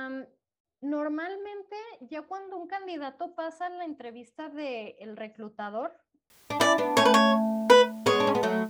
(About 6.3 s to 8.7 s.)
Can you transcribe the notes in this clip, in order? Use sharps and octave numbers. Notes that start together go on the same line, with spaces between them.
D4
C#4 E4 D5
B3 D4
A3 C#4 C#5
B4
C#5
B4
G#3 B3 C#5
D4
C#4
B3
F#3 A3